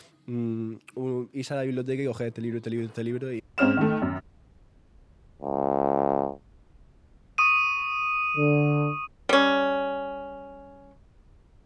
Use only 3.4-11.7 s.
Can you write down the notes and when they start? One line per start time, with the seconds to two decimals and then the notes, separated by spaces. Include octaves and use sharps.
3.58 G#2 C4 C#4 F6 E7
3.77 D#3 A3
4.02 F#2
5.42 C#2
7.38 C#6 D#6 D#7
8.36 D3
9.29 G3 C#4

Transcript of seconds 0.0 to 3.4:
mm, un- irse a la biblioteca y coger este libro, este libro, este libro y